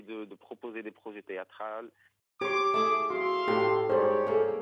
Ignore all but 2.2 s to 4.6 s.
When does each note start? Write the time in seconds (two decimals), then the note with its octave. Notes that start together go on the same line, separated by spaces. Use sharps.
2.41 G4 C#5 C6 D6
2.74 A3 E4 G#4
3.10 F#4 E5 F5 C6
3.48 A2 G4
3.90 G#2 G3 G4 G#4 C5 C#5
4.27 A#3 G#4 A4 G5